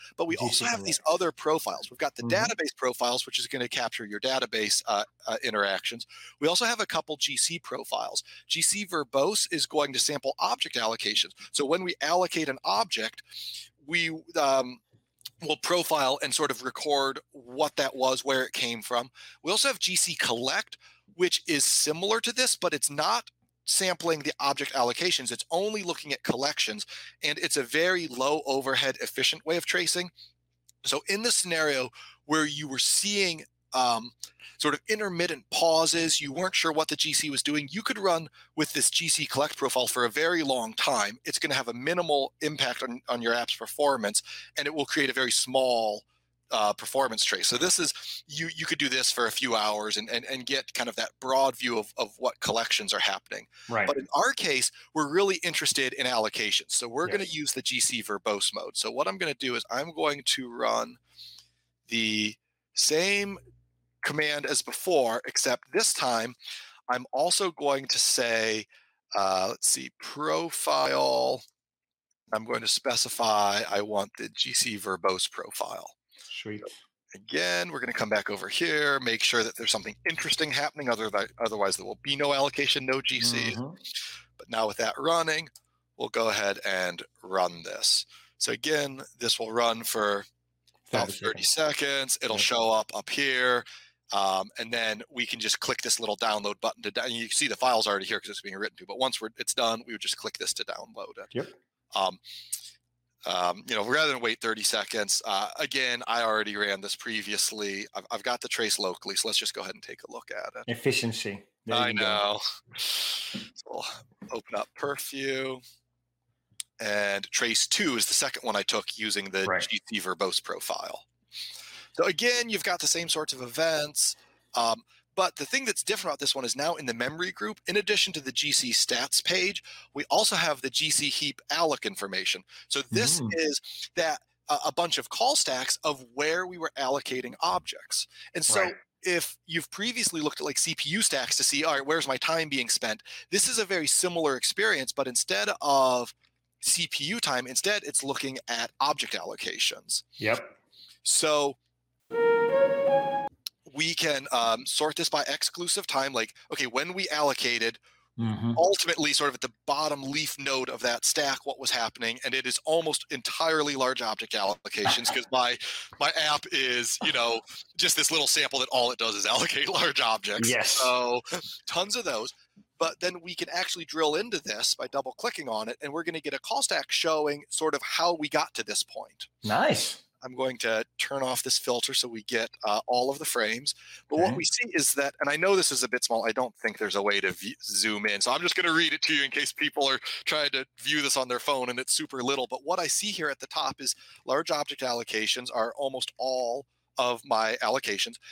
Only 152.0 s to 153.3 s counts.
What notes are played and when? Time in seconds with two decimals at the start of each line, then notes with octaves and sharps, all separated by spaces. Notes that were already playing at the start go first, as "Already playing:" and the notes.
152.13 A#4
152.52 C#5
152.90 G#5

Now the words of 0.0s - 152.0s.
But we also have these other profiles. We've got the mm-hmm. database profiles, which is going to capture your database uh, uh, interactions. We also have a couple GC profiles. GC verbose is going to sample object allocations. So when we allocate an object, we um, will profile and sort of record what that was, where it came from. We also have GC collect, which is similar to this, but it's not sampling the object allocations. It's only looking at collections, and it's a very low overhead, efficient way of tracing. So, in the scenario where you were seeing um, sort of intermittent pauses, you weren't sure what the GC was doing, you could run with this GC collect profile for a very long time. It's going to have a minimal impact on, on your app's performance, and it will create a very small uh, performance trace. So this is you you could do this for a few hours and, and, and get kind of that broad view of, of what collections are happening. Right. But in our case, we're really interested in allocations. So we're yes. going to use the GC verbose mode. So what I'm going to do is I'm going to run the same command as before, except this time I'm also going to say, uh, let's see, profile. I'm going to specify I want the GC verbose profile. Sweet. Again, we're going to come back over here, make sure that there's something interesting happening. Otherwise, otherwise there will be no allocation, no GC. Mm-hmm. But now with that running, we'll go ahead and run this. So again, this will run for about 30 seconds. It'll show up up here. Um, and then we can just click this little download button to down. You can see the file's already here because it's being written to. But once we're, it's done, we would just click this to download it. Yep. Um, um, you know, rather than wait 30 seconds, uh, again, I already ran this previously. I've, I've, got the trace locally, so let's just go ahead and take a look at it. Efficiency. There I know. So we'll open up PerfView. And trace two is the second one I took using the right. GC verbose profile. So again, you've got the same sorts of events. Um, but the thing that's different about this one is now in the memory group, in addition to the GC stats page, we also have the GC heap alloc information. So this mm. is that uh, a bunch of call stacks of where we were allocating objects. And so right. if you've previously looked at like CPU stacks to see, all right, where's my time being spent? This is a very similar experience, but instead of CPU time, instead it's looking at object allocations. Yep. So